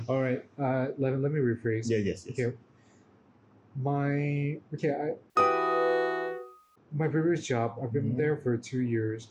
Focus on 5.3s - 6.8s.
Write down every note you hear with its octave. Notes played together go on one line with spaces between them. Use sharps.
E3 F#4 G4 B4 G5 D#6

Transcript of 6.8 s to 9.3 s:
my previous job, I've been Mhm. there for two years.